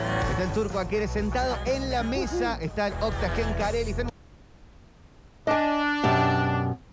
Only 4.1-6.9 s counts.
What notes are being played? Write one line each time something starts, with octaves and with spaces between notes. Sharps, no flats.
D4 D#5 G#5
F#2 B2 G4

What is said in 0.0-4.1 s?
Está el turco Aquere sentado en la mesa. Está el Octa Carelli. Están